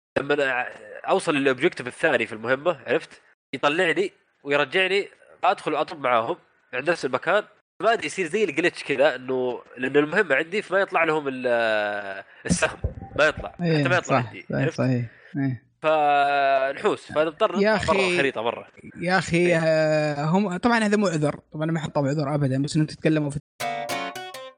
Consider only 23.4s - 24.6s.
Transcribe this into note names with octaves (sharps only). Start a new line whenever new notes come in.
D3 A#3 B3
F#3 A3 C#4 F4
F#4
C4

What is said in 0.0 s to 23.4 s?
لما أوصل لل objective الثاني في المهمة عرفت؟ يطلعني ويرجعني أدخل وأطب معاهم عند نفس المكان. ما أدري يصير زي ال glitch كذا إنه لأن المهمة عندي فما يطلع لهم السهم. ما يطلع. حتى ما يطلع عندي عرفت؟ صحيح. إيه. فنحوس فنضطر يا أخي الخريطة مره يا أخي إيه. آه، هم طبعا هذا مو عذر طبعا ما حطوا عذر ابدا بس إنهم تتكلموا في